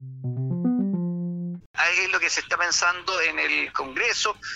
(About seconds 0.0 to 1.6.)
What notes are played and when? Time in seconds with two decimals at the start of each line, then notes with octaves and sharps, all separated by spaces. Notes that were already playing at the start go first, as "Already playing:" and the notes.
Already playing: C3
0.24 B2
0.36 C3
0.50 F3
0.65 B3
0.79 G3
0.93 F3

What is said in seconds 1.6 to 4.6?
es lo que se está pensando en el Congreso,